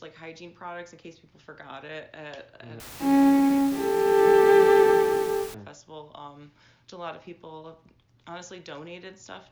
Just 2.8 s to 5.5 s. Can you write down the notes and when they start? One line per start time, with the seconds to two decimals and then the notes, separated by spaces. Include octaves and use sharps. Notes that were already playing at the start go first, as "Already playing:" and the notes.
3.03 C#4
3.76 G4 A4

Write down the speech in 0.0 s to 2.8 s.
like hygiene products in case people forgot it at, at